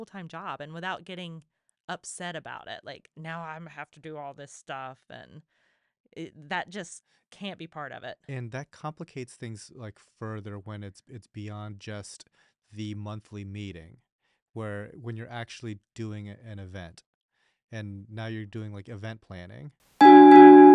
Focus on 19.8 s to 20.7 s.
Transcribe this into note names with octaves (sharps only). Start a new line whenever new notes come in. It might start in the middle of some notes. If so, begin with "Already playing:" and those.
D4 F#4 G#5
D4 F#4 G#5